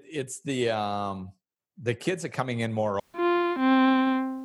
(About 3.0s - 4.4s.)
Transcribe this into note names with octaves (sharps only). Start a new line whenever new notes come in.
F4
C4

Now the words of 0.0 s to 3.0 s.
it's the um the kids are coming in more